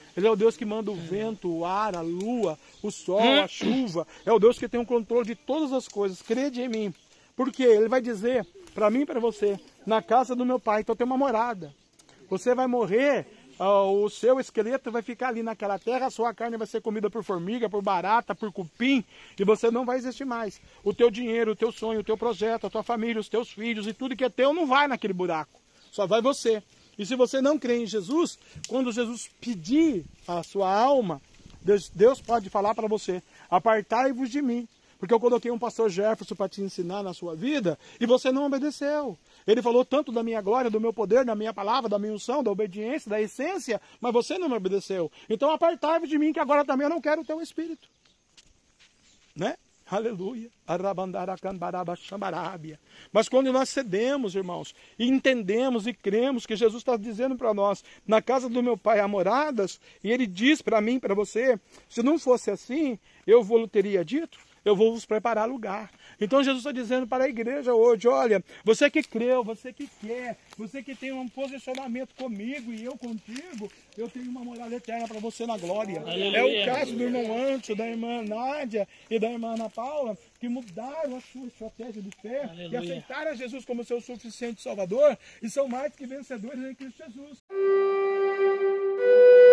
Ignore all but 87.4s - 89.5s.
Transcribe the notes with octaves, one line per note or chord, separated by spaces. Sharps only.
G4
B4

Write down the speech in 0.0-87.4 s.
ele é o Deus que manda o vento, o ar, a lua, o sol, a chuva, é o Deus que tem o controle de todas as coisas. Crede em mim, porque ele vai dizer para mim e para você: na casa do meu pai, então tem uma morada. Você vai morrer o seu esqueleto vai ficar ali naquela terra, a sua carne vai ser comida por formiga, por barata, por cupim, e você não vai existir mais. O teu dinheiro, o teu sonho, o teu projeto, a tua família, os teus filhos e tudo que é teu não vai naquele buraco. Só vai você. E se você não crê em Jesus, quando Jesus pedir a sua alma, Deus, Deus pode falar para você: apartai-vos de mim, porque eu coloquei um pastor Jefferson para te ensinar na sua vida e você não obedeceu. Ele falou tanto da minha glória, do meu poder, da minha palavra, da minha unção, da obediência, da essência, mas você não me obedeceu. Então apartai-vos de mim, que agora também eu não quero o teu espírito. Né? Aleluia. Mas quando nós cedemos, irmãos, e entendemos e cremos que Jesus está dizendo para nós, na casa do meu pai há moradas, e ele diz para mim, para você, se não fosse assim, eu vou teria dito, eu vou vos preparar lugar. Então Jesus está dizendo para a igreja hoje: olha, você que creu, você que quer, você que tem um posicionamento comigo e eu contigo, eu tenho uma morada eterna para você na glória. Aleluia. É o caso do irmão Ancho, da irmã Nádia e da irmã Ana Paula, que mudaram a sua estratégia de fé Aleluia. e aceitaram Jesus como seu suficiente Salvador e são mais que vencedores em Cristo Jesus.